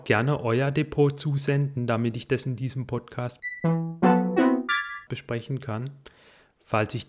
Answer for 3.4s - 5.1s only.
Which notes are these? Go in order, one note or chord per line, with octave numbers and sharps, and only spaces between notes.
B6
E3
F3 F#3 B3 F#4 A4 B4
B3 C4 E4 F#4
D6 F6 G#6 A6 B6